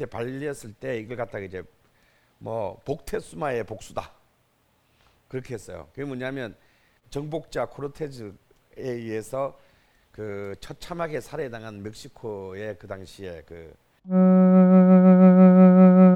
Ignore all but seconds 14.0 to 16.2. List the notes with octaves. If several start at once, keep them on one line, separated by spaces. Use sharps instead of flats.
F#3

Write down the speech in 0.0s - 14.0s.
발렸을 때 이걸 갖다가 이제 뭐 복테스마의 복수다 그렇게 했어요. 그게 뭐냐면 정복자 코르테즈에 의해서 그 처참하게 살해당한 멕시코의 그 당시에 그